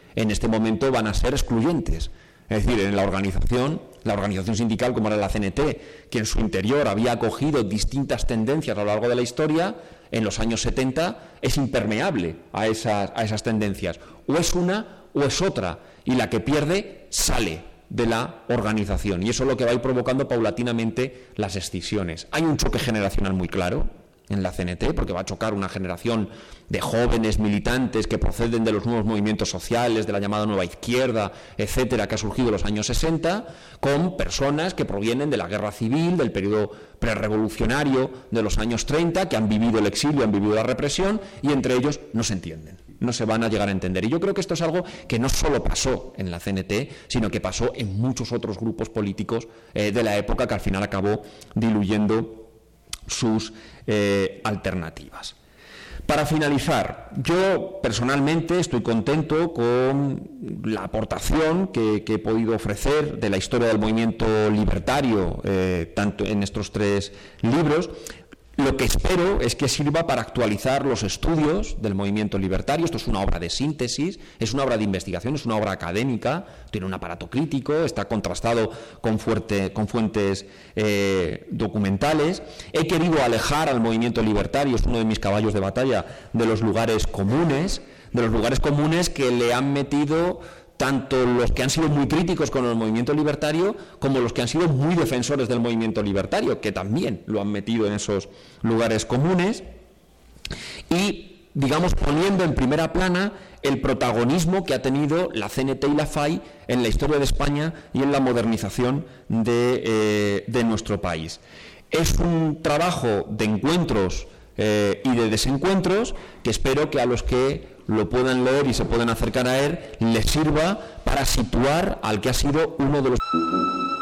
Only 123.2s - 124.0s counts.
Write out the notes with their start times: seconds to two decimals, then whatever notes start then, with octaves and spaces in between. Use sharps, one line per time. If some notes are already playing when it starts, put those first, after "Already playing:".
Already playing: E6
123.33 E2
123.51 F#2 E6